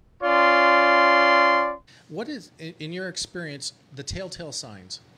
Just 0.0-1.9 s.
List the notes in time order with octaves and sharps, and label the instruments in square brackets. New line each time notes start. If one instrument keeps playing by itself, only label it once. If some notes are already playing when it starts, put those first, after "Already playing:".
[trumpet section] C#4 F4 D5 C6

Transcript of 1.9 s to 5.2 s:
what is, in, in your experience, the telltale signs?